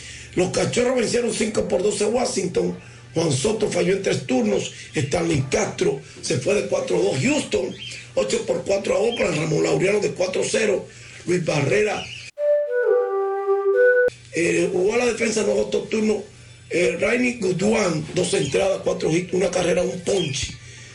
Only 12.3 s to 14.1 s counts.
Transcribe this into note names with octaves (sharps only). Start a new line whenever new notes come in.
D5
B4
A4
G4
B4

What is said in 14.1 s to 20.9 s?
eh, jugó a la defensa en los otros turnos. Eh, Rainy Goodwan, dos entradas, cuatro hits, una carrera, un ponche.